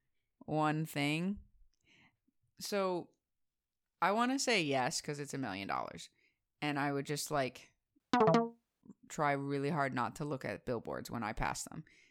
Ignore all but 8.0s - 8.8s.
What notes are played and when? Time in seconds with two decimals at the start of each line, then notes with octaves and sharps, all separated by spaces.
8.13 B3
8.20 A3
8.27 E3
8.34 A#3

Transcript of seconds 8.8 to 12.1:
try really hard not to look at billboards when I pass them.